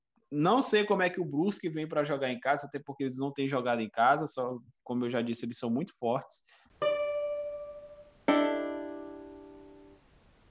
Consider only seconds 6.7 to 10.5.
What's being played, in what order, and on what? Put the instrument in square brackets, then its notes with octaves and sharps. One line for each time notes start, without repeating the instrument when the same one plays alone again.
[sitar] D5
[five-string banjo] D4 E4 G4 A4 D#5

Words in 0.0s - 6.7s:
Não sei como é que o Brusque vem para jogar em casa, até porque eles não têm jogado em casa, só como eu já disse, eles são muito fortes.